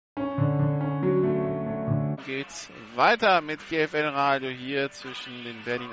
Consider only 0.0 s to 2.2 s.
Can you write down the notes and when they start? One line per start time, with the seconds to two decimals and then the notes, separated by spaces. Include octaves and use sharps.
0.17 C#4
0.38 D3
0.59 D3
0.81 C#4
1.03 F#3
1.23 A3
1.45 A3
1.66 A3
1.88 D3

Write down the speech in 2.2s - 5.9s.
geht's weiter mit GFL Radio hier zwischen den Berlin